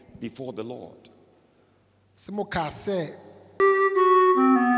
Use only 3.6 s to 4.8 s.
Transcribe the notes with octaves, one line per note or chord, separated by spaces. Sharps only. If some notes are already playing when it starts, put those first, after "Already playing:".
Already playing: G4
F#4
C4
B3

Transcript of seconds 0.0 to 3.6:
before the Lord? sɛ mokaa sɛ